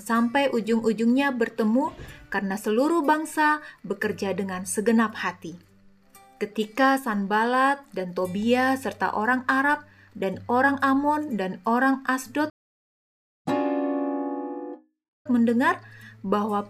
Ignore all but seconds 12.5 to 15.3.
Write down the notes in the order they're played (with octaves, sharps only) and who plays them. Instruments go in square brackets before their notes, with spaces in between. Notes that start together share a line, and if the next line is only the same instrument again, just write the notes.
[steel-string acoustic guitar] B3 C#4 D4 F4 F#4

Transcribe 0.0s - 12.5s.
sampai ujung-ujungnya bertemu karena seluruh bangsa bekerja dengan segenap hati. Ketika Sanbalat dan Tobia serta orang Arab dan orang Amon dan orang Asdod